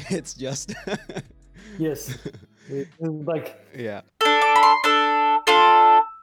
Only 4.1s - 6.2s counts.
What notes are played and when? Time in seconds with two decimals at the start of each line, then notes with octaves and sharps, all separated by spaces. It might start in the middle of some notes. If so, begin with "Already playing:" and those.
4.21 D4 A4
4.42 D6
4.56 B5
4.63 C6
4.84 D4 A4 E6
5.47 D4 F4 A4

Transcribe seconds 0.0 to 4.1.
It's just. yes. It- like yeah.